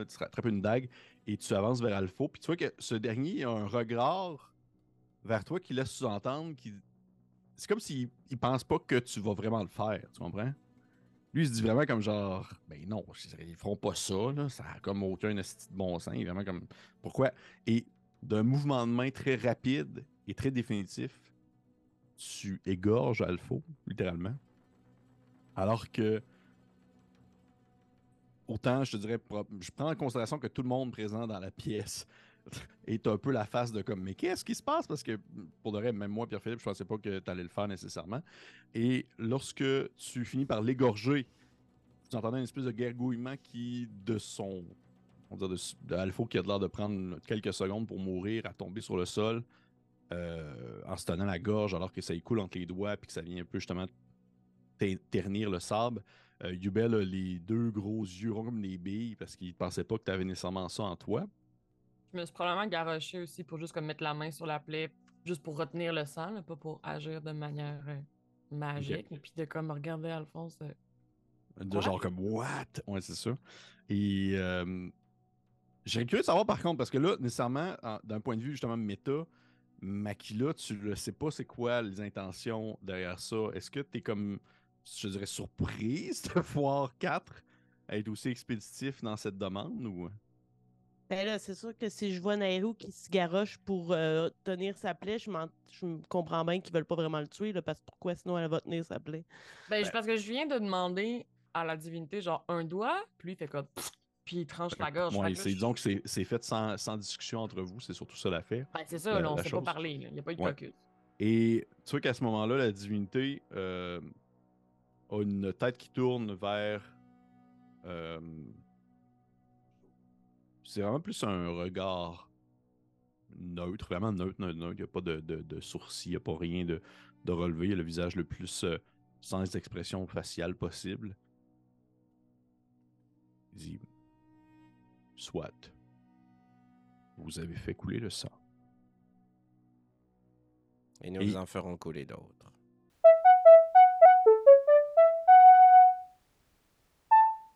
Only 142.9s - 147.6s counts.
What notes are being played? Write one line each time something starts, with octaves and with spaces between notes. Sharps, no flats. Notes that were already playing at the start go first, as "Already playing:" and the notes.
E5
F#5
E5
F#5
E5
F#5
A4
C#5
D5
E5
F#5
A5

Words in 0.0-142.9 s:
Tu attrapes une dague et tu avances vers Alpha. Puis tu vois que ce dernier a un regard vers toi qui laisse sous-entendre qu'il. C'est comme s'il il pense pas que tu vas vraiment le faire, tu comprends? Lui, il se dit vraiment comme genre, ben non, ils feront pas ça, là, ça a comme aucun de bon sens. Il est vraiment comme, pourquoi? Et d'un mouvement de main très rapide et très définitif, tu égorges Alpha, littéralement. Alors que, autant, je te dirais, je prends en considération que tout le monde présent dans la pièce est un peu la face de comme, mais qu'est-ce qui se passe? Parce que, pour de vrai, même moi, Pierre-Philippe, je pensais pas que tu allais le faire nécessairement. Et lorsque tu finis par l'égorger, tu entendais une espèce de gargouillement qui, de son. On va dire de, de Alpha qui a l'air de prendre quelques secondes pour mourir, à tomber sur le sol, euh, en se tenant la gorge alors que ça y coule entre les doigts puis que ça vient un peu justement ter- ternir le sable. Euh, Yubel a les deux gros yeux ronds comme des billes parce qu'il pensait pas que tu avais nécessairement ça en toi. Je me suis probablement garoché aussi pour juste comme mettre la main sur la plaie, juste pour retenir le sang, là, pas pour agir de manière euh, magique. Et puis de comme regarder Alphonse. euh, De genre comme What? Ouais, c'est ça. Et euh, j'ai curieux de savoir par contre, parce que là, nécessairement, en- d'un point de vue justement méta, Makila, tu ne sais pas c'est quoi les intentions derrière ça. Est-ce que tu es comme, je dirais, surprise de voir 4 être aussi expéditif dans cette demande ou? Ben là, c'est sûr que si je vois Nairou qui se garoche pour euh, tenir sa plaie, je, je comprends bien qu'ils veulent pas vraiment le tuer, là, parce que pourquoi sinon elle va tenir sa plaie? Ben, je- parce que je viens de demander à la divinité, genre, un doigt, puis lui, il fait comme. Pfff Puis il tranche la gorge. Ouais, c'est, que c'est, c'est fait sans, sans discussion entre vous, c'est surtout ça l'affaire. Ben, c'est ça, la- là, on sait chose. pas parler. là. Il n'y a pas eu de Ouais. focus. Et tu vois qu'à ce moment-là, la divinité euh, a une tête qui tourne vers. euh, c'est vraiment plus un regard neutre, vraiment neutre, neutre, neutre. Il n'y a pas de, de, de sourcils, il n'y a pas rien de, de relevé. Il a le visage le plus euh, sans expression faciale possible. Il dit Soit, vous avez fait couler le sang. Et nous Et- en ferons couler d'autres.